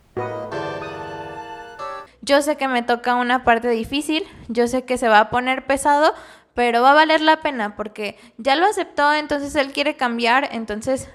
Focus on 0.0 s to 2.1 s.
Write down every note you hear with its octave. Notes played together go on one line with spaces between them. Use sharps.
A2 F#3 A#3 F#4 B4 D#5 D#6
E2 G2 D3 C5 A5 D6 G6
A#3 D#6 F#6
D4 G4 C#5 E6